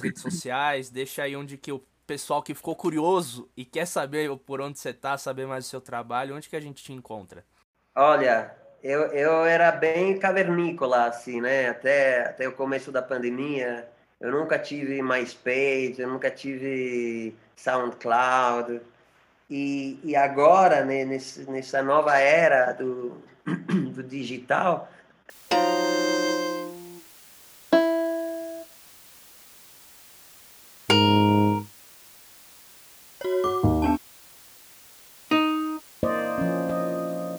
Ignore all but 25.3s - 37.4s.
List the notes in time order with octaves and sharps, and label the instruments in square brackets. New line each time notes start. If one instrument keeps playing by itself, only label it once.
[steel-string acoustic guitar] F3 A#5 [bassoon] F#3 [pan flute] D#4 [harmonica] C5
[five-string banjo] E4
[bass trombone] G#2 [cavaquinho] A#4
[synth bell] F#4 C#5
[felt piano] F#4 [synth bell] D6
[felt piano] D#2
[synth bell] B3 D4 A5
[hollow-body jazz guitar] D#4
[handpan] A#3 E4 C5 D5 D#5
F3 C#4
D#5